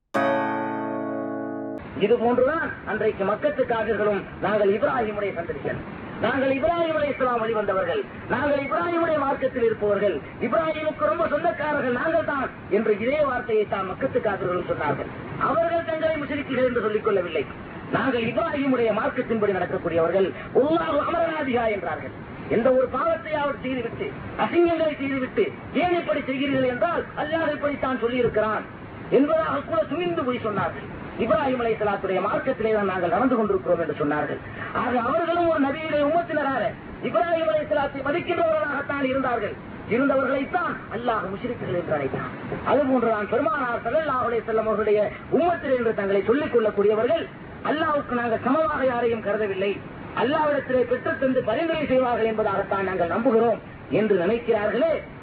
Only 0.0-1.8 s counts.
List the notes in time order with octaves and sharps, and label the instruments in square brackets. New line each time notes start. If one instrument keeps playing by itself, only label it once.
[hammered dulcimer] A2 C#3 D#5 F#5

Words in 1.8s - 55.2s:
இது போன்றுதான் அன்றைக்கு மக்கத்து காவிர்களும் நாங்கள் இப்ராஹிமுடைய சந்திரிகள் நாங்கள் இப்ராஹிம் அலை இஸ்லாம் வழிவந்தவர்கள் நாங்கள் இப்ராஹிமுடைய மார்க்கத்தில் இருப்பவர்கள் இப்ராஹிமுக்கு ரொம்ப சொந்தக்காரர்கள் நாங்கள் தான் என்று இதே வார்த்தையை தான் மக்கத்து காவிர்களும் சொன்னார்கள். அவர்கள் தங்களை முஷரிக்குகள் என்று சொல்லிக் கொள்ளவில்லை. நாங்கள் இப்ராஹிமுடைய மார்க்கத்தின்படி நடக்கக்கூடியவர்கள் உள்ளாறு அமரநாதிகா என்றார்கள். எந்த ஒரு பாவத்தை அவர் செய்துவிட்டு அசிங்கங்களை செய்துவிட்டு ஏன் இப்படி செய்கிறீர்கள் என்றால் அல்லாஹ் இப்படித்தான் சொல்லியிருக்கிறான் என்பதாக கூட துணிந்து போய் சொன்னார்கள். இப்ராஹிம் அலை சலாத்துடைய மார்க்கத்திலே தான் நாங்கள் நடந்து கொண்டிருக்கிறோம் என்று சொன்னார்கள். ஆக அவர்களும் ஒரு நபியுடைய உமத்தினராக இப்ராஹிம் அலை சலாத்தை மதிக்கின்றவர்களாகத்தான் இருந்தார்கள். இருந்தவர்களைத்தான் அல்லாஹ் முஷிரிக்குகள் என்று அழைத்தான். அதுபோன்றுதான் பெருமானார் சல்லல்லாஹ் அலைஹி செல்லம் அவர்களுடைய உம்மத்தில் என்று தங்களை சொல்லிக் கொள்ளக்கூடியவர்கள் அல்லாவுக்கு நாங்கள் சமமாக யாரையும் கருதவில்லை. அல்லாவிடத்திலே பெற்றுத் தந்து பரிந்துரை செய்வார்கள் என்பதாகத்தான் நாங்கள் நம்புகிறோம் என்று நினைக்கிறார்களே.